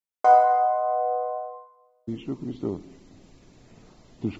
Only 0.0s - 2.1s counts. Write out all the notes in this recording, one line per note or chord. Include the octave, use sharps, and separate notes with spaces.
B4 D#5 F#5 C6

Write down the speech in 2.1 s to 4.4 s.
Ιησού Χριστού. Τους